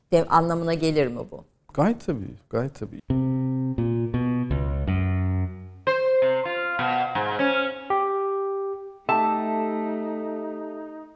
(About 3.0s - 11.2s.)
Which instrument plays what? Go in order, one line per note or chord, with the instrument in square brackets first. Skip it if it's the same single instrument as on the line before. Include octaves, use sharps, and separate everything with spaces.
[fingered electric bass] C3
A#2
B2
C#2
F#2
[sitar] C5
C3
F4
B2
G#2
C#4
[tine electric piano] G4
[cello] A3 [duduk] D#4 [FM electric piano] G4 A4 E5 [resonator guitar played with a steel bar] A5